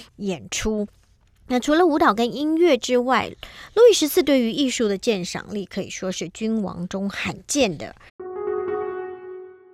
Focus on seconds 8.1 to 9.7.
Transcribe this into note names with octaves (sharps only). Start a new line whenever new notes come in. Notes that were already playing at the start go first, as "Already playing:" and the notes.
F#4
G#4
F#4
G#4
F#4